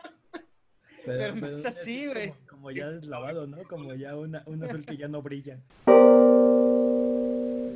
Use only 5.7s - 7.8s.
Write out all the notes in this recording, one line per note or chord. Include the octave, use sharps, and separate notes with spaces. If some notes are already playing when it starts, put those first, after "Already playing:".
B3 G4 A#4 C5 D5